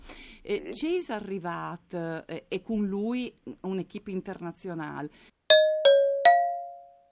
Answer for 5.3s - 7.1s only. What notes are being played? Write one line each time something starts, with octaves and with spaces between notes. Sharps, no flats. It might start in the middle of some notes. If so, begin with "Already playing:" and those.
D#5
C#5
F5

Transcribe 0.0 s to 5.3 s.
Sì. C'è arrivato eh, e con lui un un'equipe internazionale.